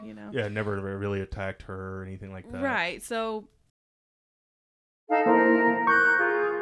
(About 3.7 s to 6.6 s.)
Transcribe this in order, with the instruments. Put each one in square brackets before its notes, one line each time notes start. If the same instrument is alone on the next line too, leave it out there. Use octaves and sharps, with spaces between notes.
[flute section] D#4 A4 F5
[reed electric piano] A#3 E4 C5 [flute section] A#4
[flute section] A#4 F#6 G6 [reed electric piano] C#6
[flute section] F4 G#4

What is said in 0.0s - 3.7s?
You know? Yeah, never really attacked her or anything like that. Right. So,